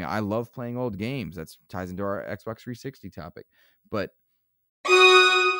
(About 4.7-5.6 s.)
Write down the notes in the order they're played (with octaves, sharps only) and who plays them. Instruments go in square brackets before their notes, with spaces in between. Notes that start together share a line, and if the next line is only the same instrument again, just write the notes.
[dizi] F#4 [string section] D#6